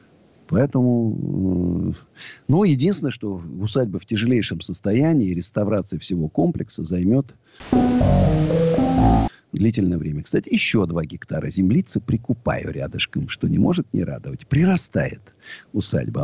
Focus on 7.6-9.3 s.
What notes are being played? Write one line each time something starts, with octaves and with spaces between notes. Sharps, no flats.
B3
F#1
D#3
E3
C4
A1